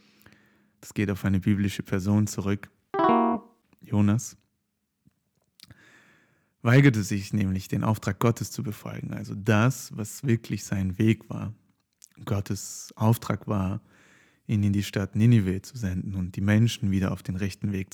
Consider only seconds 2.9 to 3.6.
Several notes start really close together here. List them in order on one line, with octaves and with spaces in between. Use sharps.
G4 E4 F#4 A#3